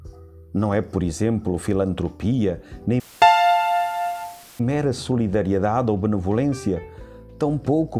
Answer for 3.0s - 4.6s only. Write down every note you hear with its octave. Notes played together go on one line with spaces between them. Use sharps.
F5 A5